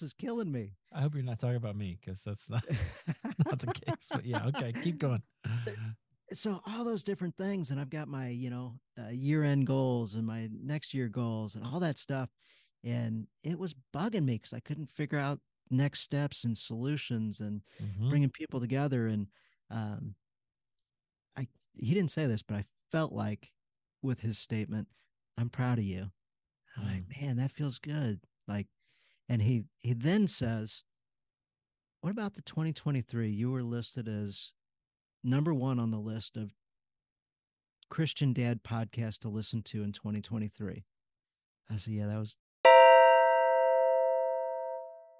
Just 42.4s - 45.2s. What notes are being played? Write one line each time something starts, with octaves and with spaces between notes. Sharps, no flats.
C5 E5 A#5